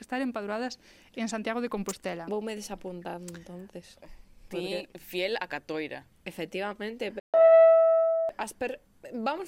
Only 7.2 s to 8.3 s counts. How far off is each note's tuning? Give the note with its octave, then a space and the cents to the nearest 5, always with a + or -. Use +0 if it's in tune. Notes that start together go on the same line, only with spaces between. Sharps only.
E5 -10